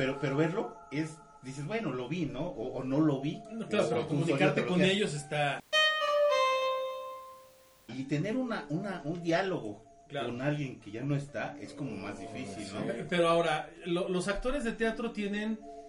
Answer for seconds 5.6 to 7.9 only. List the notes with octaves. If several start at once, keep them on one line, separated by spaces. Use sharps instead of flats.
D#5
D5
C5